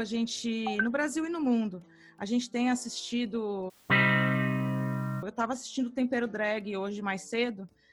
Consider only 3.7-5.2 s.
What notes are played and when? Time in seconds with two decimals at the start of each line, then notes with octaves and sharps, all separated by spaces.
3.90 C3 G3 C4 D#4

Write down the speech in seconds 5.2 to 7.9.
eu estava assistindo o Tempero Drag hoje mais cedo